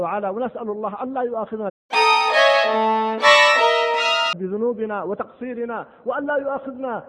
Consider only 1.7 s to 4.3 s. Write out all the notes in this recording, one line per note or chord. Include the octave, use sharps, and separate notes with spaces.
A4 G5 A#5 D#6
C#5 D#5 E5 G#5
A3
D5 A5 B5 C#6 E6 A#6
A#4 D#5 E5 A#5
E5 A#5 D#6 F6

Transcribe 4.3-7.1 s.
بذنوبنا وتقصيرنا وأن لا يؤاخذنا